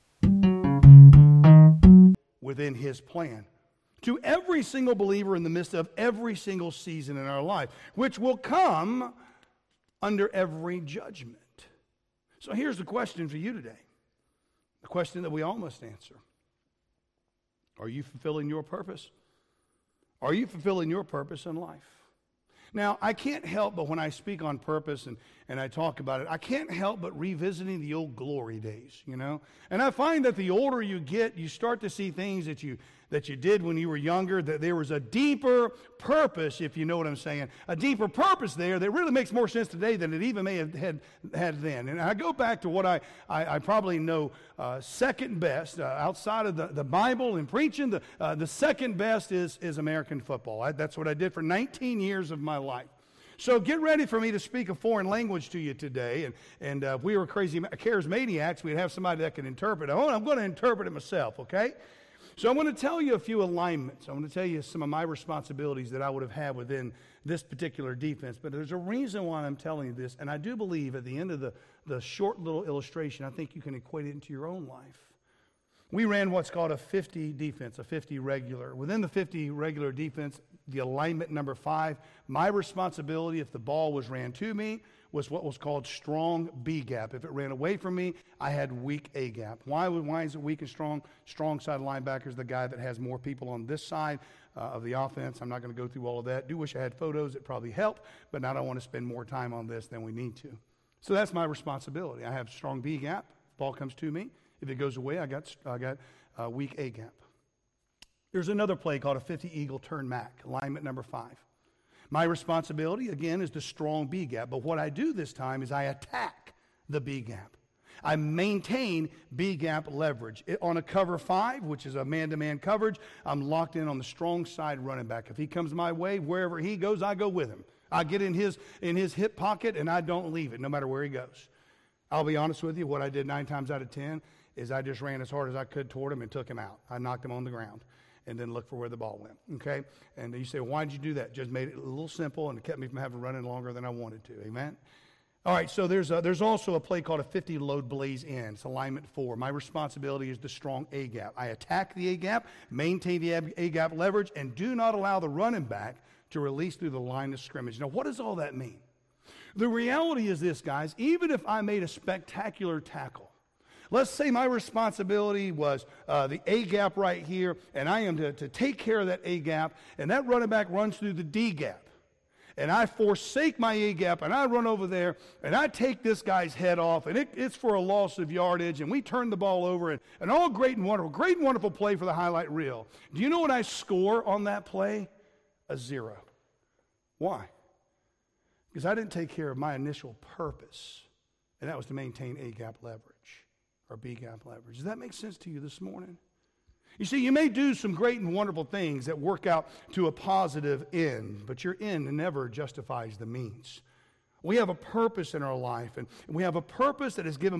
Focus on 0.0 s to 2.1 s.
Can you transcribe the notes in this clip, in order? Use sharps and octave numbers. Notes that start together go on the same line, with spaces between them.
G3
F#3
C#3
C#3
D3
D#3
F#3